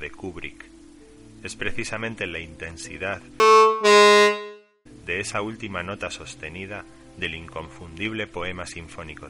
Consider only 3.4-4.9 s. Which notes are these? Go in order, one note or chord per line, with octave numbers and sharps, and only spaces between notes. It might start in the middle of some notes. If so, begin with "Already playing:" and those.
Already playing: A3
G#3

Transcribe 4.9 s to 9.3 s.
de esa última nota sostenida del inconfundible poema sinfónico